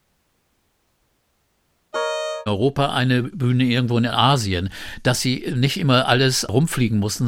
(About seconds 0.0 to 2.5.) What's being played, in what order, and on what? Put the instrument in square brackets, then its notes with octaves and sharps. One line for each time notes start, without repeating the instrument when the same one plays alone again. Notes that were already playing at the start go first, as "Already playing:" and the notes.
[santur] A#4 C#5 [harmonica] D#5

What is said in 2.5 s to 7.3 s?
Europa, eine Bühne irgendwo in Asien, dass sie nicht immer alles rumfliegen mussten,